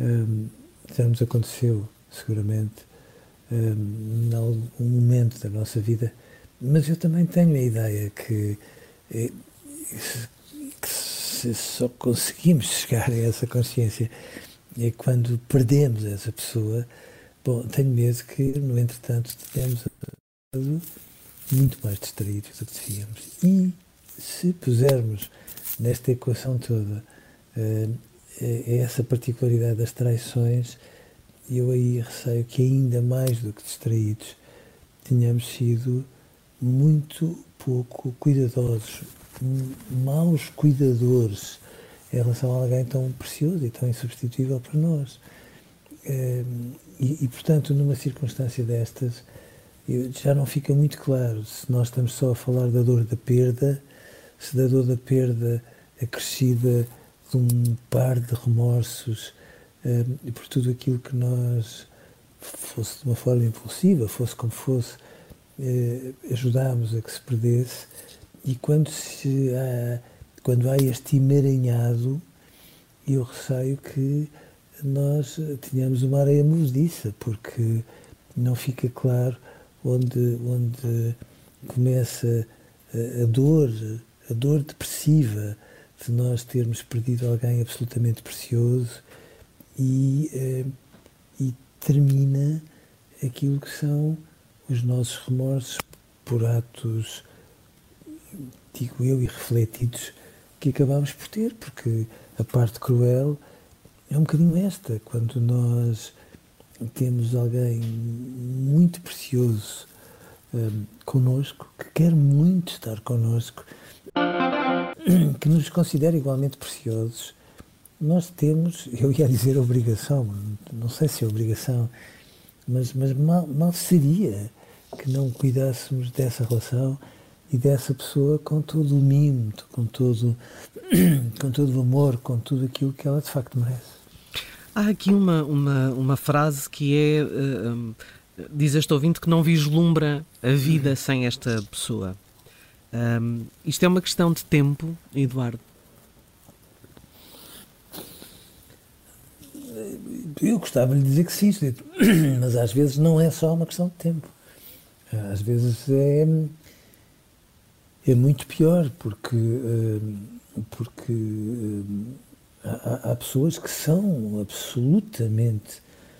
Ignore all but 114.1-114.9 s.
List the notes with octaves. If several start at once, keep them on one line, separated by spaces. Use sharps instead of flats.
F3 D4
F3
C4
E3 D4
C4
F3